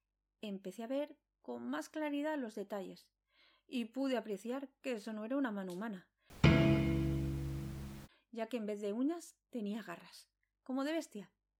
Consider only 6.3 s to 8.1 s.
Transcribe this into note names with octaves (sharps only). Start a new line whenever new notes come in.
C#2 E3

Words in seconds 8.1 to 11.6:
ya que en vez de uñas tenía garras, como de bestia,